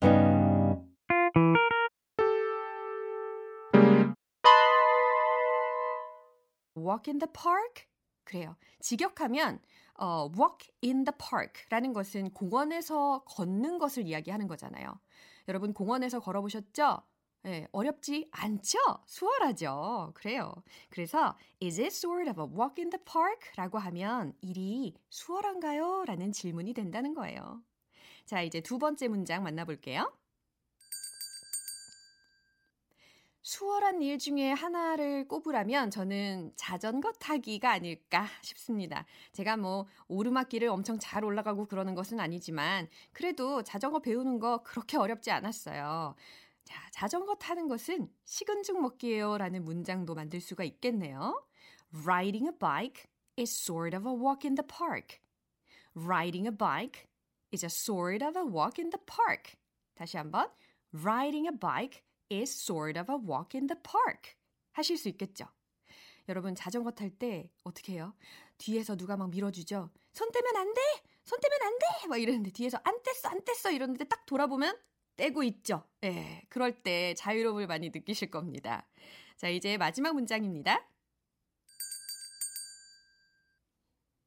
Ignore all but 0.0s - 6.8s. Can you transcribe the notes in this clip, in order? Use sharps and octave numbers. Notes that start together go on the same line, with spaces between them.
G2 C#3 G3 B3 D4 D#4
F4
E3
A#4
A#4
G4 A4
C#3 G3 G#3 A#3
B4 D#5 A5 B5 C6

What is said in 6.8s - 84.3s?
walk in the park? 그래요. 직역하면 어, walk in the park라는 것은 공원에서 걷는 것을 이야기하는 거잖아요. 여러분 공원에서 걸어보셨죠? 네, 어렵지 않죠? 수월하죠? 그래요. 그래서 is it sort of a walk in the park? 라고 하면 일이 수월한가요? 라는 질문이 된다는 거예요. 자, 이제 두 번째 문장 만나볼게요. 수월한 일 중에 하나를 꼽으라면 저는 자전거 타기가 아닐까 싶습니다. 제가 뭐 오르막길을 엄청 잘 올라가고 그러는 것은 아니지만 그래도 자전거 배우는 거 그렇게 어렵지 않았어요. 자, 자전거 타는 것은 식은 죽 먹기예요 라는 문장도 만들 수가 있겠네요. Riding a bike is sort of a walk in the park. Riding a bike is a sort of a walk in the park. 다시 한번. Riding a bike is sort of a walk in the park. 하실 수 있겠죠? 여러분 자전거 탈때 어떻게 해요? 뒤에서 누가 막 밀어주죠? 손 떼면 안 돼! 손 떼면 안 돼! 막 이러는데 뒤에서 안 뗐어, 안 뗐어! 이러는데 딱 돌아보면 떼고 있죠. 예, 그럴 때 자유로움을 많이 느끼실 겁니다. 자, 이제 마지막 문장입니다.